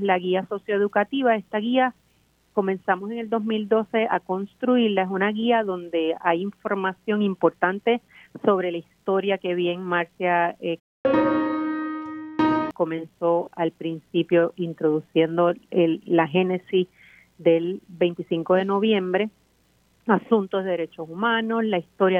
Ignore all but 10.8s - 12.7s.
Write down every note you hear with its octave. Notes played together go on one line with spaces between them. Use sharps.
C#4
D#4
D#4